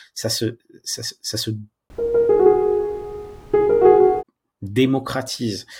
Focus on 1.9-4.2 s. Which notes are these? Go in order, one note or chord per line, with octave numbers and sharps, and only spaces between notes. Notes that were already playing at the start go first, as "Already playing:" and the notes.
A#4
A#4
G#4
F#4
G#4
G#4
A#4
F#4
G#4
F#4